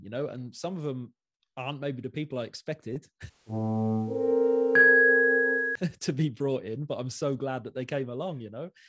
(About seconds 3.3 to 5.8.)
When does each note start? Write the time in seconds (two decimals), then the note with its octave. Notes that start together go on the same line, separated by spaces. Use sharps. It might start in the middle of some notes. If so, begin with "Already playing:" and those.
3.48 A2
4.09 C4 A4 A#4
4.75 G#6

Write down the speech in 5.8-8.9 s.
to be brought in, but I'm so glad that they came along, you know,